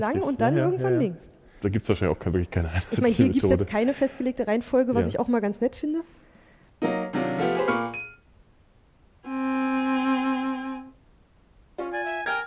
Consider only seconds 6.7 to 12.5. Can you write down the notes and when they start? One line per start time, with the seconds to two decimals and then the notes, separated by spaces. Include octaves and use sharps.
6.82 F#3 A#3 D#4
7.13 C3 D#3 F#3 D4 F4
7.38 F3 A3 B3 F4 G4
7.55 G4 G#4 B4 C5
7.68 A#2 A#3 B5 C#6 F6 C#7
7.94 D#7
9.28 C4 G#5
11.78 C#4 F4
11.92 D5 G#5
12.05 E5
12.26 A#4 G5 G#5 F6 G#6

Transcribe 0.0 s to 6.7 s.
lang und dann ja, ja, irgendwann ja, links. Da gibt es wahrscheinlich auch wirklich keine Ich meine, hier gibt es jetzt keine festgelegte Reihenfolge, was ich auch mal ganz nett finde.